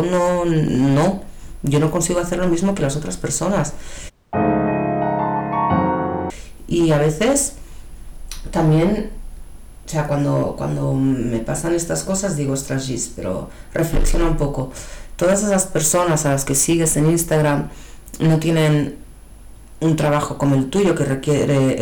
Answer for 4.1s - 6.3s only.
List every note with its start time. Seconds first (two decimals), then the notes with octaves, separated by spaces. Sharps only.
4.33 C#2 C#3 F3 A3 D#4 D#5 F#5
4.67 D#5
5.02 F#5 A#5
5.19 A5 C6
5.36 A5 C6
5.52 A#5 C#6
5.70 F2 D#3 F#3 C4 F#5 A#5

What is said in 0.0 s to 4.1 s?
no, no, yo no consigo hacer lo mismo que las otras personas.